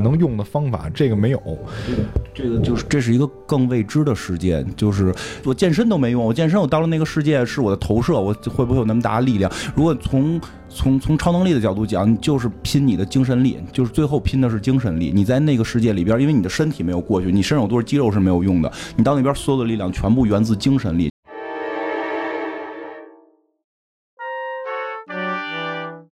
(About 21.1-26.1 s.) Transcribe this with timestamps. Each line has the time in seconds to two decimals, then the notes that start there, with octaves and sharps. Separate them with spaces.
21.28 D#4 E4 G4 A4 A#4 C#5
24.20 C5 A#5
24.66 F#4 A4 C#5
25.09 F#3 D4 G4 D5
25.49 E3